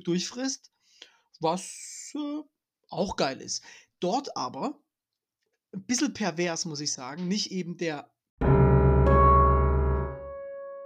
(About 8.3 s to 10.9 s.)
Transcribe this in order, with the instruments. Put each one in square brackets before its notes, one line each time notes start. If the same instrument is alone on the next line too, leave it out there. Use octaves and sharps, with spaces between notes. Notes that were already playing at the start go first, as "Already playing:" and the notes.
[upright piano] F1 F#2 [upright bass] C#2
[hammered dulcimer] C#5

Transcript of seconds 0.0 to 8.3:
durchfrisst, was äh, auch geil ist. Dort aber, ein bisschen pervers, muss ich sagen, nicht eben der